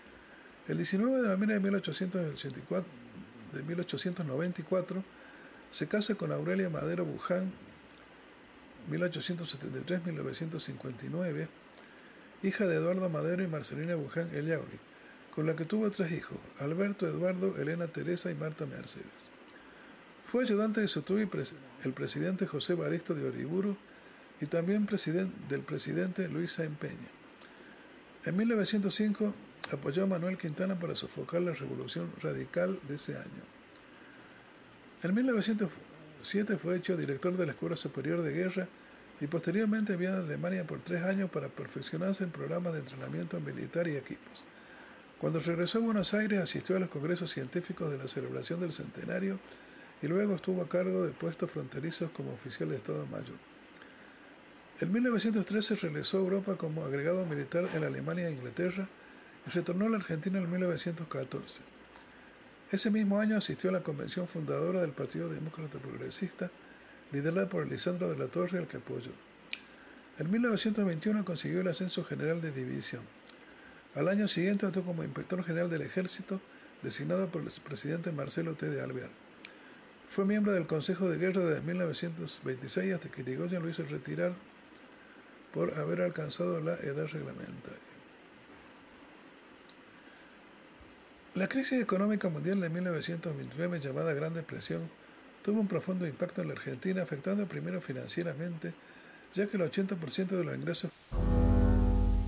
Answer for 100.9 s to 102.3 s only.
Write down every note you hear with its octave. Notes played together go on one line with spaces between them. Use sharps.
F#1 E2 G2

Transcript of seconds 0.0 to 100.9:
El 19 de noviembre de 1884, de 1894 se casa con Aurelia Madero Buján, 1873-1959, hija de Eduardo Madero y Marcelina Buján Eliauri, con la que tuvo tres hijos, Alberto, Eduardo, Elena Teresa y Marta Mercedes. Fue ayudante de su el presidente José Baristo de Oriburu y también del presidente Luis Saint Peña. En 1905 apoyó a Manuel Quintana para sofocar la revolución radical de ese año. En 1907 fue hecho director de la Escuela Superior de Guerra y posteriormente viajó a Alemania por tres años para perfeccionarse en programas de entrenamiento militar y equipos. Cuando regresó a Buenos Aires asistió a los congresos científicos de la celebración del centenario y luego estuvo a cargo de puestos fronterizos como oficial de Estado Mayor. En 1913 regresó a Europa como agregado militar en Alemania e Inglaterra y retornó a la Argentina en 1914. Ese mismo año asistió a la convención fundadora del Partido Demócrata Progresista, liderada por Lisandro de la Torre, al apoyó. En 1921 consiguió el ascenso general de división. Al año siguiente actuó como inspector general del ejército, designado por el presidente Marcelo T. de Alvear. Fue miembro del Consejo de Guerra desde 1926 hasta que Irigoyen lo hizo retirar por haber alcanzado la edad reglamentaria. La crisis económica mundial de 1929, llamada Gran Depresión, tuvo un profundo impacto en la Argentina, afectando primero financieramente, ya que el 80% de los ingresos